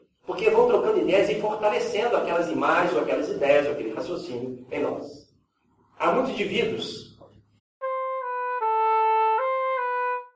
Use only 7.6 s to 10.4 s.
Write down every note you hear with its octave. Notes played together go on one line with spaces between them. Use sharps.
C5
B4
A4
C5
B4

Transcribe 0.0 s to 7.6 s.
porque vão trocando ideias e fortalecendo aquelas imagens ou aquelas ideias ou aquele raciocínio em nós. Há muitos indivíduos